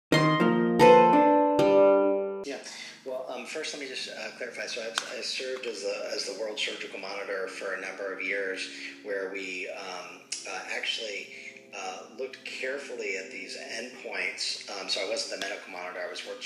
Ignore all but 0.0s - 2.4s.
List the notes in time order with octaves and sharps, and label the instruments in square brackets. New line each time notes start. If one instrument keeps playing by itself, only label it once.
[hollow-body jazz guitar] D#3 [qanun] D#5 C6
[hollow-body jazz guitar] F3 A#3
[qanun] A4 B4 C5
[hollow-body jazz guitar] D4
[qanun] G3